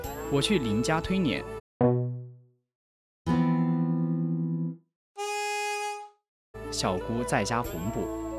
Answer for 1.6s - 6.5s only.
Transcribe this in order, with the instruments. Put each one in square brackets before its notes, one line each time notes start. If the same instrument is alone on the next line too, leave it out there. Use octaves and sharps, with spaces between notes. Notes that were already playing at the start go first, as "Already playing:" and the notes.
[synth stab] B2
[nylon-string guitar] E3 F3 B3 C4
[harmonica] G#4